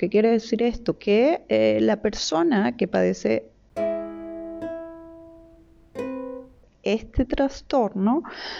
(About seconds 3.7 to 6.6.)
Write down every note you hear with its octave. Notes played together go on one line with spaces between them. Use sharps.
G#3 E4 D5 E5
E4
C4 B4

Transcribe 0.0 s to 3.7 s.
¿Qué quiere decir esto? Que eh, la persona que padece